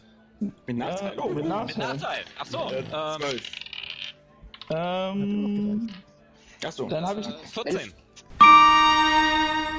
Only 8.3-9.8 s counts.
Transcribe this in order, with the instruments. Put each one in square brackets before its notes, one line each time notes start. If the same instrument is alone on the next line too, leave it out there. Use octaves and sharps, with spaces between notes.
[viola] D#4 A#5 [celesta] D6 D7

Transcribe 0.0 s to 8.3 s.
Mit Nachteil. Äh, oh, mit Mit Nachteil. Nachteil. Ach so. Äh, ähm, 12. Ähm, Achso. dann habe ich, äh, 14.